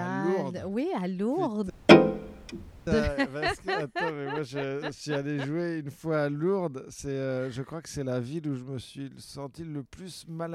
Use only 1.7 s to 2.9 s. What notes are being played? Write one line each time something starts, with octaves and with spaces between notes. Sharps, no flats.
A1 G#2 B3 C4 F4 D#5